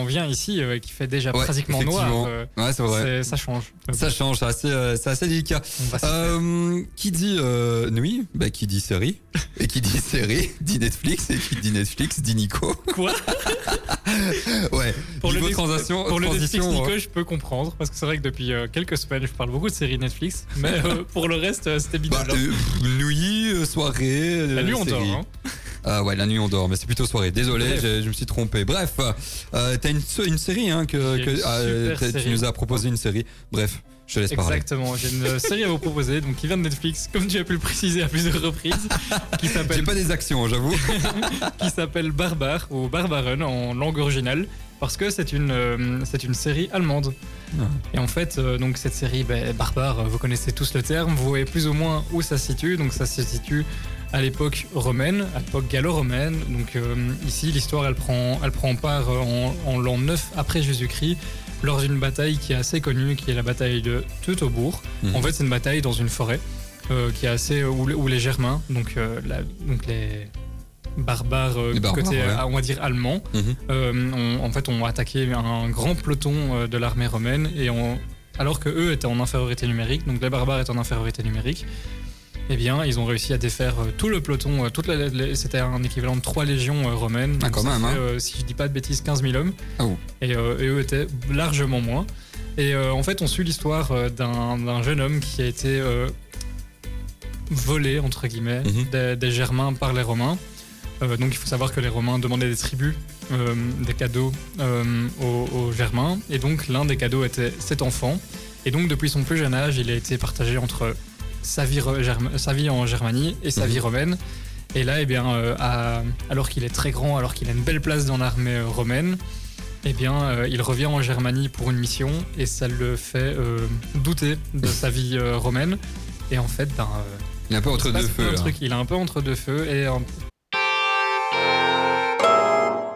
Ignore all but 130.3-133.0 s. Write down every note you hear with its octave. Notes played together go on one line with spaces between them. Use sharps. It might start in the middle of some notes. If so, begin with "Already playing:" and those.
G4 A4 C5 G5
F2 C3 A#4
G#1 G2 A#2 G#4 C#5 E5 C6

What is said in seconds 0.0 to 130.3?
on vient ici, qui fait déjà Ouais, pratiquement noir, Ouais, c'est vrai. ça change. Ça change, c'est assez, délicat. Qui dit nuit, bah, qui dit série, et qui dit série, dit Netflix, et qui dit Netflix, dit Nico. Quoi? Ouais, Pour le, transition, pour le Netflix transition, Nico, euh, je peux comprendre, parce que c'est vrai que depuis quelques semaines, je parle beaucoup de séries Netflix, mais pour le reste, c'était bidon. Nuit, euh, soirée. euh, La nuit, on série. dort. Hein. Ah ouais, la nuit on dort, mais c'est plutôt soirée. Désolé, j'ai- je me suis trompé. Bref, euh, t'as une, une série hein, que, J'ai ah, tu nous as proposé une série. Bref, je te laisse parler. Exactement, j'ai une série à vous proposer, donc qui vient de Netflix, comme tu as pu le préciser à plusieurs reprises, qui J'ai s'appelle pas des actions, j'avoue. qui s'appelle Barbare ou Barbaren en langue originale parce que c'est une euh, c'est une série allemande. Ah. Et en fait euh, donc cette série ben, Barbare, vous connaissez tous le terme, vous voyez plus ou moins où ça se situe. Donc ça se situe à l'époque romaine, à l'époque gallo-romaine. Donc euh, ici l'histoire elle prend elle prend part en, en l'an 9 après Jésus-Christ lors d'une bataille qui est assez connue qui est la bataille de Teutobourg. Mhm. En fait, c'est une bataille dans une forêt qui est assez où, où les Germains, donc la- donc les barbares, euh, barbares, côté ouais. euh, on va dire allemand, Mhm. euh, en fait ont attaqué un grand peloton de l'armée romaine et ont- alors que eux étaient en infériorité numérique, donc les barbares étaient en infériorité numérique. Eh bien, ils ont réussi à défaire tout le peloton. toute C'était un équivalent de trois légions romaines. Ah, Donc, quand ça même, fait, hein. si je dis pas de bêtises, 15 000 hommes. Ah, ouh. Et, et eux étaient largement moins. Et en fait, on suit l'histoire d'un jeune homme qui a été volé, entre guillemets, Mhm. des, des Germains par les Romains. Euh, donc il faut savoir que les Romains demandaient des tribus, euh, des cadeaux euh, aux, aux Germains. Et donc l'un des cadeaux était cet enfant. Et donc depuis son plus jeune âge, il a été partagé entre sa vie, sa en Germanie et sa Mhm. vie romaine. Et là, eh bien, à- alors qu'il est très grand, alors qu'il a une belle place dans l'armée romaine, eh bien, il revient en Germanie pour une mission et ça le fait douter de sa vie romaine. Et en fait, ben, Il est un peu entre deux feux. de là. trucs. Il est un peu entre deux feux et,